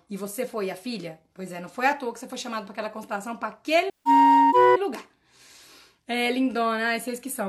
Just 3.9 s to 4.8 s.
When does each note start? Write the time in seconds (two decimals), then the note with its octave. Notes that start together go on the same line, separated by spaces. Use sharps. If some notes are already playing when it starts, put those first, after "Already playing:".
4.06 C#4 A#5
4.53 F#4 B4 B5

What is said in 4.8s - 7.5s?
lugar. É, lindona, ai, vocês que são.